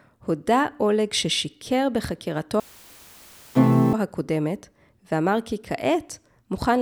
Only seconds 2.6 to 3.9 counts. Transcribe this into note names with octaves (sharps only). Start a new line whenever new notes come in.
C3 E3 A3 C4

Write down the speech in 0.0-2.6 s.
הודה אולג ששיקר בחקירתו